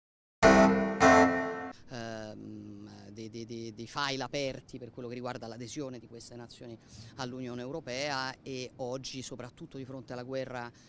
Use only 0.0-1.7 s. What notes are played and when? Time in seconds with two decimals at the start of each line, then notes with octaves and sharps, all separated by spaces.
0.43 C2 C3 F3 A3 D4
1.01 F2 D3 A3 C4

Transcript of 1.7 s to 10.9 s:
ehm, di, di, di, file aperti per quello che riguarda l'adesione di queste nazioni all'Unione Europea e oggi soprattutto di fronte alla guerra